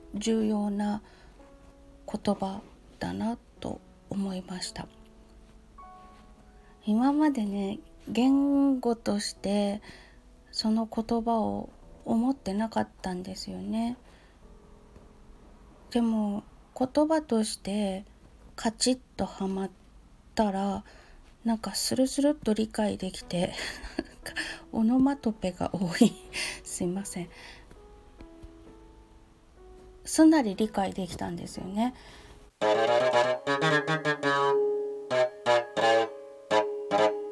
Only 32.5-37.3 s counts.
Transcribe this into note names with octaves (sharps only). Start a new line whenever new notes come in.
G#2
A2
A#2
B2
A#2
B2
C#3
D#3
D3
D#3
D3
C#3
B2
A#2
G#2
A2
G#2
G2
G#2